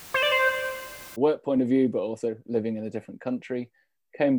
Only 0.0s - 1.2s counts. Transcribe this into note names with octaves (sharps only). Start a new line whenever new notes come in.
C5
D5
C5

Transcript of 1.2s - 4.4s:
work point of view, but also living in a different country. Came